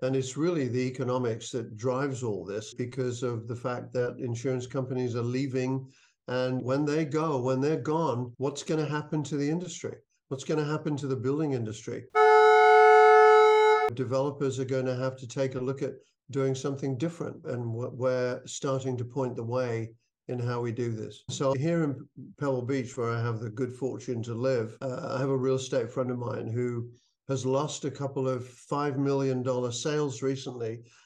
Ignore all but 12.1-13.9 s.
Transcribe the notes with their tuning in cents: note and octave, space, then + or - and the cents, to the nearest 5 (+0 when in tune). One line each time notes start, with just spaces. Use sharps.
A4 -30 F#5 -15